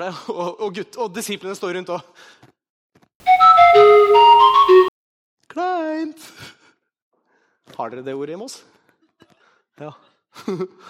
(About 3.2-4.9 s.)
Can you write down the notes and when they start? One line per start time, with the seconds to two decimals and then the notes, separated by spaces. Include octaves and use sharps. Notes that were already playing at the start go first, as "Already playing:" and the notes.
3.27 F#5
3.40 E6
3.57 F5
3.74 G#4
4.14 A#5
4.40 C6
4.54 C#6
4.68 F#4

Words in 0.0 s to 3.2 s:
der, og, og, gutt, og disiplene står rundt og